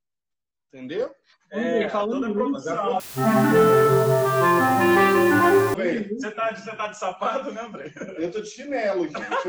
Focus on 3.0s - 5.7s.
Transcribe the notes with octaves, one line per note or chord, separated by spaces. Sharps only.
C3 C4
A3
C3 C4
D4
F3 A4
C3
C3
C3
C3 G4
F3 F4
A2 C4
G3 F4
G3 G4
A2 F4
A2 D4
F4
A2 G4
G4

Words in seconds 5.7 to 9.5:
Você tá, você tá de sapato, né, André? Eu tô de chinelo, gente.